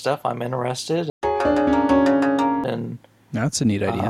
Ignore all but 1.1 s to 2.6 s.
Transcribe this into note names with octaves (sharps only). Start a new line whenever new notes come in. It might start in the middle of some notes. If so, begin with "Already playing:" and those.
F#3 G#4
C#3 D4
C#3
C#4
A#3
F#3 C#4
C#3
C#3
A#3